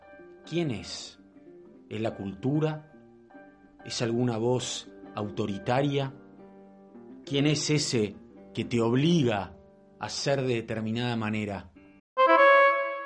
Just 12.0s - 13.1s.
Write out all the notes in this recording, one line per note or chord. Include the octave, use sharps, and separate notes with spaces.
C5
E4
C#5